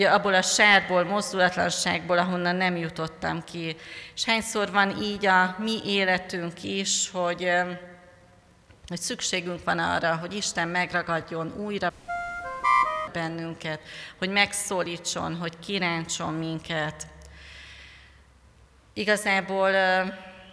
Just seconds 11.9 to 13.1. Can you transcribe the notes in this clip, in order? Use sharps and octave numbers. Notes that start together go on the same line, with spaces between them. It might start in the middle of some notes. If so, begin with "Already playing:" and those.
F5
C5
B5 C6 D6
D#5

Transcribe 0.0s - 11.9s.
abból a sárból, mozdulatlanságból, ahonnan nem jutottam ki. És hányszor van így a mi életünk is, hogy hogy szükségünk van arra, hogy Isten megragadjon újra